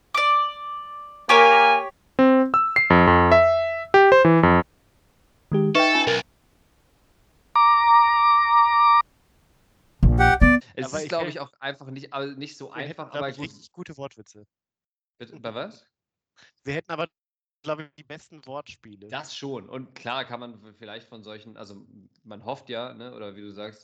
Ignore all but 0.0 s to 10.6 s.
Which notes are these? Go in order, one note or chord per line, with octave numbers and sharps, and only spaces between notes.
D5 D6
A#3 G4 C#5 G#5
C4
E6
C7
F2
F2
E5
G4
C5
E3
F2
D#3 G#3 G4
D#4 A4 B4 E5 G5 C#6
C#4 F4 G#5
B1 A#4
A#5 D6
A#1
G4 F#5
B3 D5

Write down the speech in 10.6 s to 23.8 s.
Es aber ist, glaube ich, auch einfach nicht, nicht so einfach. aber gut. richtig gute Wortwitze. Bitte, bei was? Wir hätten aber, glaube ich, die besten Wortspiele. Das schon. Und klar kann man vielleicht von solchen, also man hofft ja, ne, oder wie du sagst,